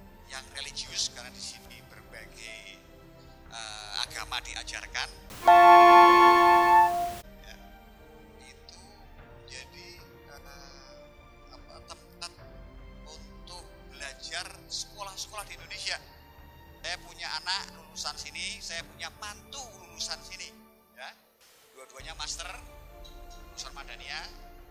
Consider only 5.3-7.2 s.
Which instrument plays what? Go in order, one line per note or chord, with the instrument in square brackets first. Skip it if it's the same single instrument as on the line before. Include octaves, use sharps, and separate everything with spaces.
[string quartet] F4 C#6 [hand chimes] F5 [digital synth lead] A5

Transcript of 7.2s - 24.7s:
ya. itu jadi uh, apa, tempat untuk belajar sekolah-sekolah di Indonesia. Saya punya anak lulusan sini saya punya mantu lulusan sini ya. Dua-duanya master lulusan Madania